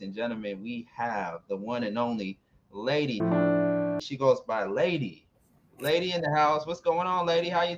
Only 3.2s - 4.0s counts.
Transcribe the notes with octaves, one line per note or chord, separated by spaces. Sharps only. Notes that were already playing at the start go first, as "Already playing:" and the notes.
Already playing: A2 F3 A3 E4
D4